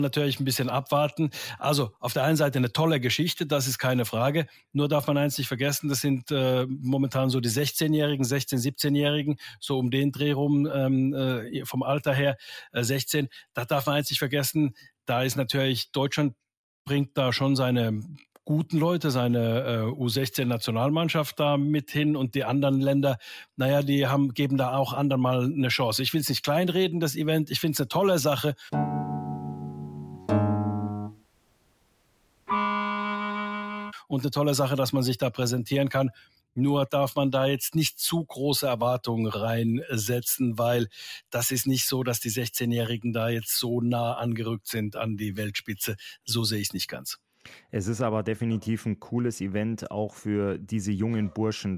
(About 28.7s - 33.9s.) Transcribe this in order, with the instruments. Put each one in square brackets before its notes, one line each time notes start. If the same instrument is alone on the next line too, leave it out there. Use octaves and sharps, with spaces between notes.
[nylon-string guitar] F#2 [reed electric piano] D3 A3 F#5
[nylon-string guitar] G#2 [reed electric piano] A3 D4
[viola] G#3 [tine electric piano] B5 D6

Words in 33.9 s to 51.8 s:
und eine tolle Sache, dass man sich da präsentieren kann. Nur darf man da jetzt nicht zu große Erwartungen reinsetzen, weil das ist nicht so, dass die 16-Jährigen da jetzt so nah angerückt sind an die Weltspitze. So sehe ich es nicht ganz. Es ist aber definitiv ein cooles Event auch für diese jungen Burschen.